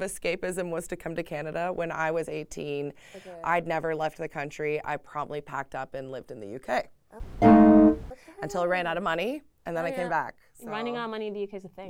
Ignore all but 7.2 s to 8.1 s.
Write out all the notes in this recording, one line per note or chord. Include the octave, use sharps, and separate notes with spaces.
G#3 A3 D#4 A4 F5